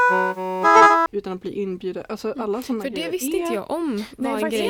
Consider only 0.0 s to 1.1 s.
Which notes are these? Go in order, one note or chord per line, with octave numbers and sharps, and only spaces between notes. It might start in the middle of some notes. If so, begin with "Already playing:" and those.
Already playing: B4
F#3
F#3
E4 G#4
A4
G#4
E4